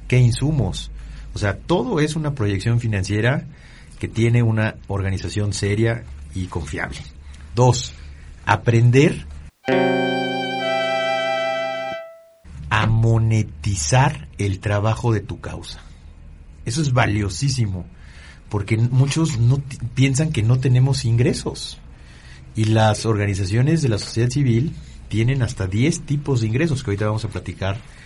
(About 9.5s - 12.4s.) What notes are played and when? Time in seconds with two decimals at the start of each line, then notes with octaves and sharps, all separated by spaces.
9.68 C3 F#3 G5
10.61 E5